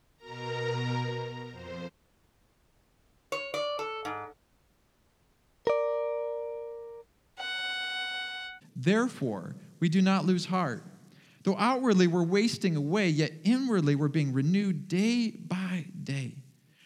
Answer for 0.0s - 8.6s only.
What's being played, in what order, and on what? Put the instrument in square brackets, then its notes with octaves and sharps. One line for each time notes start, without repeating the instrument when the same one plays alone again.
[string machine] B2 A#4 A#5
F2 C5
[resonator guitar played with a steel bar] C#5
D5
A4
G#2
[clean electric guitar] A#4 D5
[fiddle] F#5